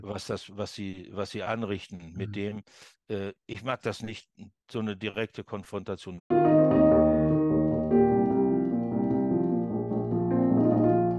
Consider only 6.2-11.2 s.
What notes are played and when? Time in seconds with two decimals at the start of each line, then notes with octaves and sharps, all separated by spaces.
6.30 D#3 F4
6.45 D#4
6.51 D#3
6.58 C4
6.71 D#2 D#4
6.91 D#2
7.11 D#3
7.30 D#3
7.50 D#2
7.71 D#2
7.90 A#2 G4
8.11 C2
8.30 C2
8.50 F3
8.71 A#2
8.91 C2
9.10 C2
9.31 F3
9.50 A#2
9.70 A#1
9.91 A#1
10.11 F3
10.30 A#2 C4
10.50 A#1
10.57 D#4
10.65 F4
10.71 A#1 D#4
10.84 F4
10.90 F3